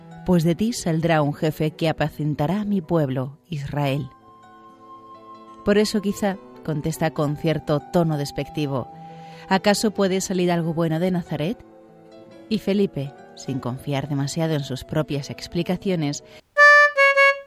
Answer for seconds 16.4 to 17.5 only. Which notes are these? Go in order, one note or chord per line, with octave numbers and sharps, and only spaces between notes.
D5
C#5
C#5